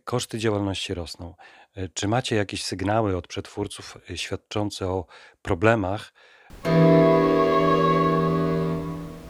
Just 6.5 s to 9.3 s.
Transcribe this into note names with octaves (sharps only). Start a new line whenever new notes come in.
E2 E3 D4 G4 A#4 C#5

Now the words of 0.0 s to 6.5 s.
koszty działalności rosną. E, czy macie jakieś sygnały od przetwórców świadczące o problemach,